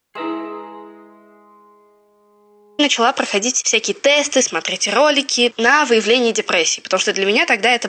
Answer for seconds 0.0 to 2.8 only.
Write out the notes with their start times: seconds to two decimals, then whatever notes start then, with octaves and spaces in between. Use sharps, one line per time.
0.15 G#3 E4 G#4 B4 E5 A#5 E6